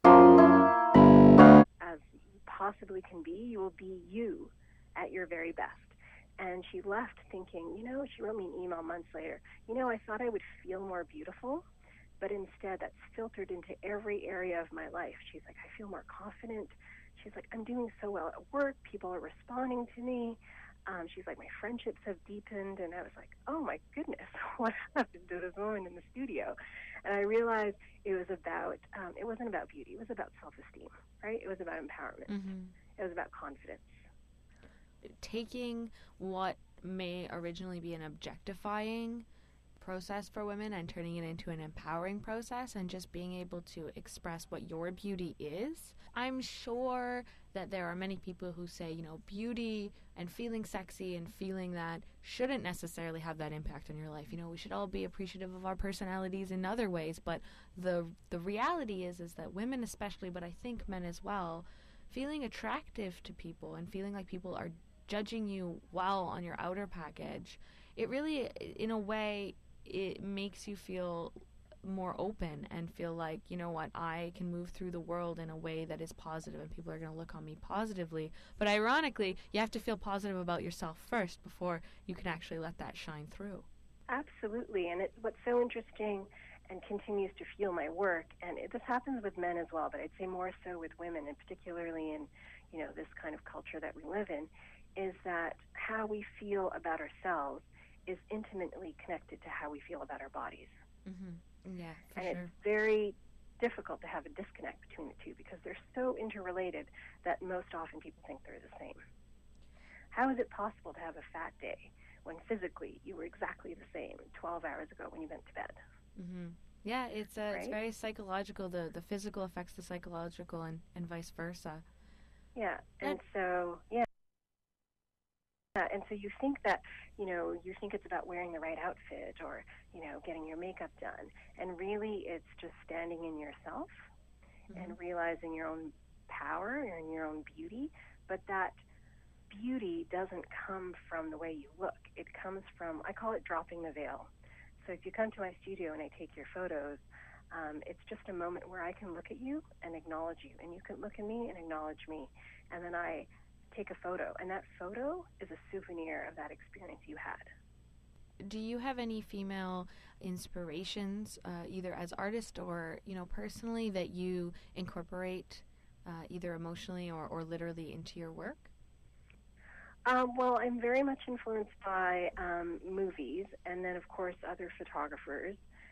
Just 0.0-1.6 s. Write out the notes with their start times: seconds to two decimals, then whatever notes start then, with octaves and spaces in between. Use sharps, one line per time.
0.04 F#2 F3 A#3 C6
0.38 E4
0.94 G1 B5
1.38 D2 B3 C#5 F5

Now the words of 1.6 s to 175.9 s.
as you possibly can be. You will be you at your very best. And she left thinking, you know, she wrote me an email months later. You know, I thought I would feel more beautiful, but instead that's filtered into every area of my life. She's like, I feel more confident. She's like, I'm doing so well at work. People are responding to me um, she's like, my friendships have deepened. And I was like, oh my goodness, what happened to this woman in the studio? And I realized it was about, um, it wasn't about beauty, it was about self esteem, right? It was about empowerment, mm-hmm. it was about confidence. Taking what may originally be an objectifying process for women and turning it into an empowering process and just being able to express what your beauty is. I'm sure that there are many people who say, you know, beauty and feeling sexy and feeling that shouldn't necessarily have that impact on your life. You know, we should all be appreciative of our personalities in other ways, but the the reality is is that women especially, but I think men as well, feeling attractive to people and feeling like people are judging you well on your outer package, it really, in a way, it makes you feel more open and feel like, you know what, I can move through the world in a way that is positive and people are going to look on me positively. But ironically, you have to feel positive about yourself first before you can actually let that shine through. Absolutely. And it, what's so interesting and continues to fuel my work, and it, this happens with men as well, but I'd say more so with women, and particularly in, you know, this kind of culture that we live in, is that how we feel about ourselves is intimately connected to how we feel about our bodies. Mm-hmm. Yeah, and sure. it's very difficult to have a disconnect between the two because they're so interrelated that most often people think they're the same. How is it possible to have a fat day when physically you were exactly the same 12 hours ago when you went to bed? Mm-hmm. Yeah, it's uh, it's very psychological. The the physical affects the psychological, and, and vice versa. Yeah, and so yeah. Yeah, and so you think that, you know, you think it's about wearing the right outfit or, you know, getting your makeup done. And really it's just standing in yourself and realizing your own power and your own beauty. But that beauty doesn't come from the way you look. It comes from, I call it dropping the veil. So if you come to my studio and I take your photos, um, it's just a moment where I can look at you and acknowledge you, and you can look at me and acknowledge me, and then I take a photo, and that photo is a souvenir of that experience you had. Do you have any female inspirations, uh, either as artist or you know personally, that you incorporate uh, either emotionally or, or literally into your work? Um, well, I'm very much influenced by um, movies, and then of course other photographers.